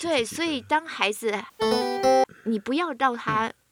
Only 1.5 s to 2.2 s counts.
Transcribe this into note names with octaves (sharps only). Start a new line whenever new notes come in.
A3 A4
B3
G4
C4